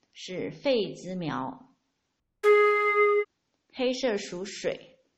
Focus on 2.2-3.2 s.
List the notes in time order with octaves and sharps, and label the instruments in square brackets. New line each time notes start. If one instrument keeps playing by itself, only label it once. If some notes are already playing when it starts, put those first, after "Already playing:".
[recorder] G#4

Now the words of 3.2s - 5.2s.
黑色属水，